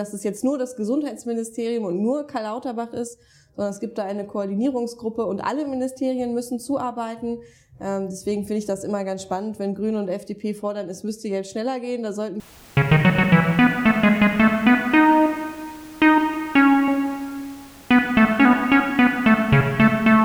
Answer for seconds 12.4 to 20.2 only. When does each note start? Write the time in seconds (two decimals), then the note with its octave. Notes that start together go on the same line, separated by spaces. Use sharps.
12.77 C#3
12.91 D#3
13.05 F#3
13.18 F#3
13.32 E3
13.59 B3
13.85 A3
14.03 G#3
14.21 G#3
14.40 A3
14.66 B3
14.93 D#4
16.02 D#4
16.55 C#4
17.91 B3
18.17 A3
18.40 C#4
18.45 B3
18.72 C#4
18.99 B3
19.26 A3
19.52 C#3
19.80 A3
20.06 A3